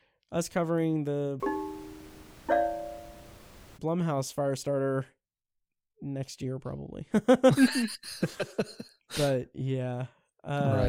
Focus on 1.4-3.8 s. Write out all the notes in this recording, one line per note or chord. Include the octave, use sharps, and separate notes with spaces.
D#4 G4
E4 C#5 D5 F5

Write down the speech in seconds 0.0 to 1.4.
us covering the